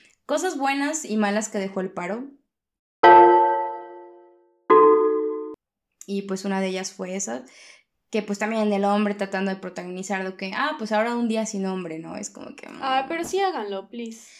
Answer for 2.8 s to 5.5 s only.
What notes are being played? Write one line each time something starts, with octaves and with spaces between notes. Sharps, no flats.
F4 A#4 C#5 F5 A5
D#4 F#4 A4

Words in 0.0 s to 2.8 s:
Cosas buenas y malas que dejó el paro.